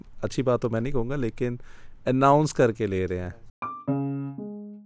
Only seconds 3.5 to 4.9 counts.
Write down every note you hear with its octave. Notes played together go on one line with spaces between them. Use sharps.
D6
C#3
G#3